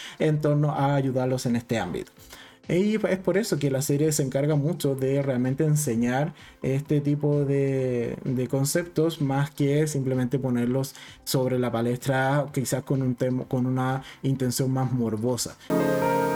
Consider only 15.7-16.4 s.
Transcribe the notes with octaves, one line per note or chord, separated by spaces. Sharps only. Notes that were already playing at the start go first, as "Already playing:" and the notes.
Already playing: C#3 F3 A3 D#4 D#5
C5
A#4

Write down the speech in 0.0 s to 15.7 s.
en torno a ayudarlos en este ámbito. Y es por eso que la serie se encarga mucho de realmente enseñar este tipo de, conceptos más que simplemente ponerlos sobre la palestra quizás con, un tema, con una intención más morbosa.